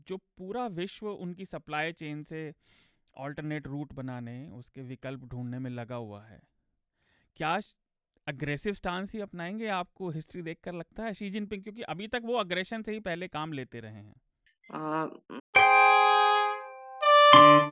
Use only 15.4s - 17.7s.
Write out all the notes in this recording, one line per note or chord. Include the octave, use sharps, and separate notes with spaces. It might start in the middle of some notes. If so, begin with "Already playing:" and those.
G#4 C5 G5
D5
D3 D4 C6